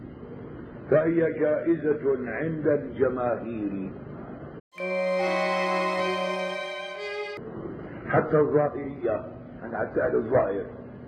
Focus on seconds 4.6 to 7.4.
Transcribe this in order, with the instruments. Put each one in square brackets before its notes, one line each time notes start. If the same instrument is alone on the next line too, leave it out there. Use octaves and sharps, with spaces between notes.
[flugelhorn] F#3 [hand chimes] C#5 D7 [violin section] D#5 C6
[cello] E4 F#4 [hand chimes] G5
[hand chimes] F#4 D5 [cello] G5
[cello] G#4